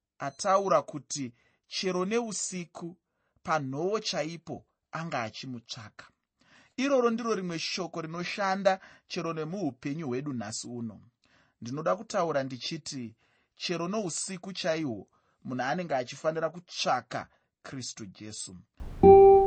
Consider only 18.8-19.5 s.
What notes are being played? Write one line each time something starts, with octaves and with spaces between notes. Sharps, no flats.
G4